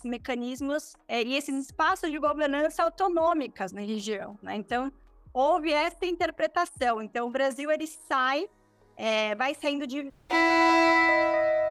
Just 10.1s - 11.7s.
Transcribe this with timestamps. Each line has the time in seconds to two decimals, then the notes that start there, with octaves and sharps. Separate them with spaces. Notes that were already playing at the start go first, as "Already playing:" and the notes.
10.31 E4 F#5
10.50 F#5
10.61 F#5
10.70 E5
10.89 E5
11.09 D#5
11.34 D#5